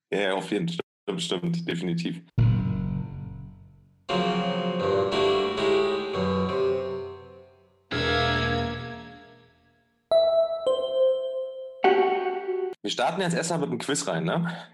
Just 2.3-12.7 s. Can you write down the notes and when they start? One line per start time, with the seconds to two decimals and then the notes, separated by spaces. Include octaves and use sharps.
2.38 F#1 A#2
4.09 C#3 F3 F#3 A#3 C4
4.80 G2 A#2
5.12 G3 A3 A#3 D4 E4 F#4
5.57 A2 G#3 D#4 E4 G4
6.14 F#2 B2
6.49 C3
7.92 E1 A#3 D4 E5 F6 G#6
10.11 E5
10.67 C5
11.84 F#4 G4 F#5